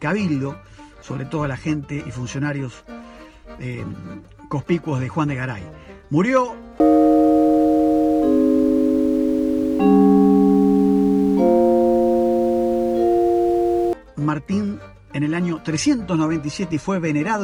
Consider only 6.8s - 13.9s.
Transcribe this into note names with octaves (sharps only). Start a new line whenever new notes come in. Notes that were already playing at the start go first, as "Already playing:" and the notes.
Already playing: D#4 A#4 C#5 F5
C4 D#4 G#4 C#5
G3 C#4 G#4
A#3 F4 C5 F5
F4 A#4 F5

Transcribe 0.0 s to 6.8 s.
cabildo, sobre todo a la gente y funcionarios eh, conspicuos de Juan de Garay. Murió